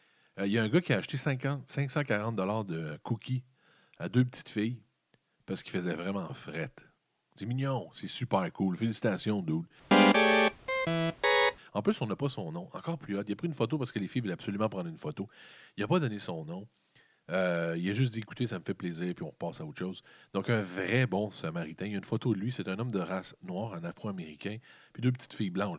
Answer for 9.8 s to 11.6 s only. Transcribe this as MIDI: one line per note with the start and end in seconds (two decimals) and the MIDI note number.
9.91 10.11 55
9.91 10.11 56
9.91 10.11 59
9.91 10.11 62
9.91 10.11 72
9.91 10.11 77
10.14 10.48 57
10.14 10.48 67
10.14 10.48 68
10.14 10.48 73
10.14 10.48 74
10.68 10.84 72
10.87 11.10 52
11.24 11.49 68
11.24 11.49 71
11.24 11.49 73
11.24 11.49 82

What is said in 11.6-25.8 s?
En plus, on n'a pas son nom. Encore plus hot. Il a pris une photo parce que les filles voulaient absolument prendre une photo. Il n'a pas donné son nom. Euh, il a juste dit écoutez, ça me fait plaisir, puis on repasse à autre chose. Donc, un vrai bon samaritain. Il y a une photo de lui. C'est un homme de race noire, un afro-américain, puis deux petites filles blanches.